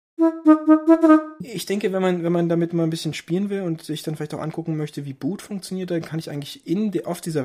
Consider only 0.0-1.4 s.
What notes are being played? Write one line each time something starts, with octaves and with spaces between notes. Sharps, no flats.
E4
D#4
D#4
E4
E4
D#4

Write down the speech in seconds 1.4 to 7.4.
Ich denke, wenn man, wenn man damit mal ein bisschen spielen will und sich dann vielleicht auch angucken möchte, wie Boot funktioniert, dann kann ich eigentlich in de, auf dieser